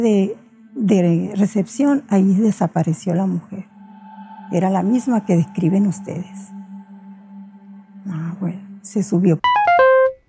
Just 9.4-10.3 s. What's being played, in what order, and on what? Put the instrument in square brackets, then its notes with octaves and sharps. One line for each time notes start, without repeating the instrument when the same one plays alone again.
[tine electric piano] B5
G#5
F5
C5